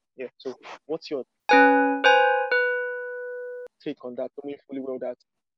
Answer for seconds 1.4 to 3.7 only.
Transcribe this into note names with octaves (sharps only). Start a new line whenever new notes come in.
C#4 B4 G#5
B4 C5 G#5
B4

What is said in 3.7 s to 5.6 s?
take on that, knowing fully well that